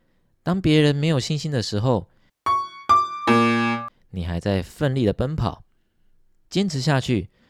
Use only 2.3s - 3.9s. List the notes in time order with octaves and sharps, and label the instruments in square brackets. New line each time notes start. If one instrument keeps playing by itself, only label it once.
[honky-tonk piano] C#6
D6
A#2